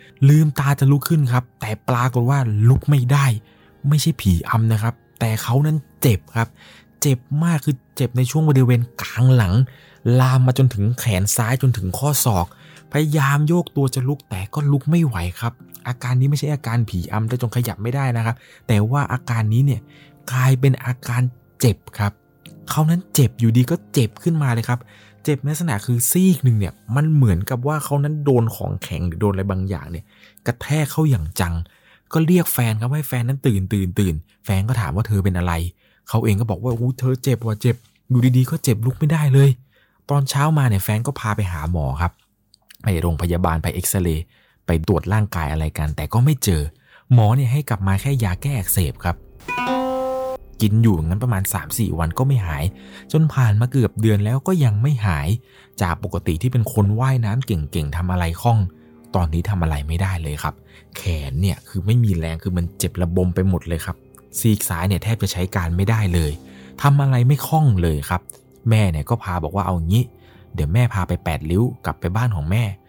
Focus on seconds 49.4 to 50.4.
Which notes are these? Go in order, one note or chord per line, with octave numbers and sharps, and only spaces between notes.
B4
B3
C4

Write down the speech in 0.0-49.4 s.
ลืมตาจะลุกขึ้นครับ แต่ปรากฏว่าลุกไม่ได้ไม่ใช่ผีอำนะครับ แต่เขานั้นเจ็บครับเจ็บมากคือเจ็บในช่วงบริเวณกลางหลังลามมาจนถึงแขนซ้ายจนถึงข้อศอกพยายามโยกตัวจะลุกแต่ก็ลุกไม่ไหวครับอาการนี้ไม่ใช่อาการผีอำแต่จนขยับไม่ได้นะครับแต่ว่าอาการนี้เนี่ยกลายเป็นอาการเจ็บครับเขานั้นเจ็บอยู่ดีก็เจ็บขึ้นมาเลยครับเจ็บในลักษณะคือซีกหนึ่งเนี่ยมันเหมือนกับว่าเขานั้นโดนของแข็งหรือโดนอะไรบางอย่างเนี่ยกระแทกเข้าอย่างจังก็เรียกแฟนครับให้แฟนนั้นตื่นตื่นตื่นแฟนก็ถามว่าเธอเป็นอะไรเขาเองก็บอกว่าอู้เธอเจ็บว่ะเจ็บอยู่ดีๆก็เจ็บลุกไม่ได้เลยตอนเช้ามาเนี่ยแฟนก็พาไปหาหมอครับไปโรงพยาบาลไปเอ็กซเรย์ไปตรวจร่างกายอะไรกัน แต่ก็ไม่เจอหมอเนี่ยให้กลับมาแค่ยาแก้อักเสบครับ